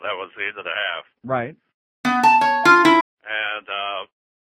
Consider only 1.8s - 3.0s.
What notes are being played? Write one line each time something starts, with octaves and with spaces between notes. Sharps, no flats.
B3
A5
C#5
F4
E4